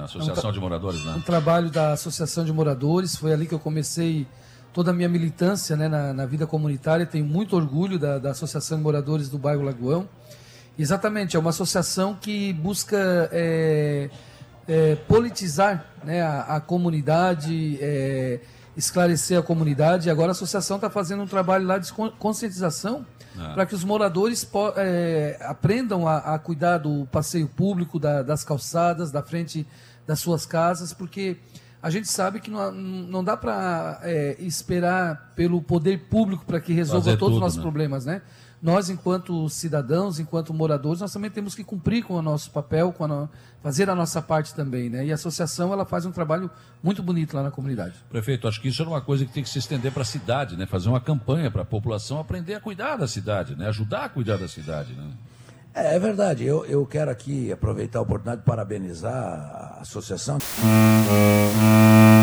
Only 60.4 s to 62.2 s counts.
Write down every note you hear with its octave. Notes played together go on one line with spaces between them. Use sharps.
A2
G#2
A2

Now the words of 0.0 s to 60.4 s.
Associação É um de Moradores, um né? trabalho da Associação de Moradores. Foi ali que eu comecei toda a minha militância né, na, na vida comunitária. Tenho muito orgulho da, da Associação de Moradores do bairro Lagoão. Exatamente, é uma associação que busca é, é, politizar né, a, a comunidade, é, esclarecer a comunidade. E agora a associação está fazendo um trabalho lá de con- conscientização Ah. para que os moradores é, aprendam a, a cuidar do passeio público, da- das calçadas, da frente das suas casas, porque a gente sabe que não, não dá para esperar pelo poder público para que resolva Fazer todos os tudo, nossos né? problemas, né? Nós, enquanto cidadãos, enquanto moradores, nós também temos que cumprir com o nosso papel, com a no- fazer a nossa parte também, né? E a associação ela faz um trabalho muito bonito lá na comunidade. Prefeito, acho que isso é uma coisa que tem que se estender para a cidade, né? Fazer uma campanha para a população aprender a cuidar da cidade, né? Ajudar a cuidar da cidade, né? É, é verdade. Eu, eu quero aqui aproveitar a oportunidade de parabenizar a associação.